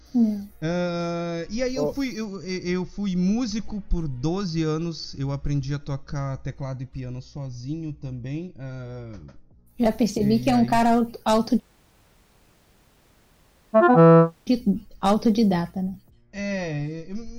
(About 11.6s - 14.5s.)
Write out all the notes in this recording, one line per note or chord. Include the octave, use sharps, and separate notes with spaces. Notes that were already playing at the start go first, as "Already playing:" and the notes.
A3
F4
B3
E3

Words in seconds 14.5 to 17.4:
autodidata, né? É,